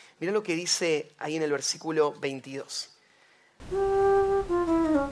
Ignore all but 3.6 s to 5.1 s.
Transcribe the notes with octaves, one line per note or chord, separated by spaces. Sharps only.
F#4
G4
F4
E4
D#4
C#4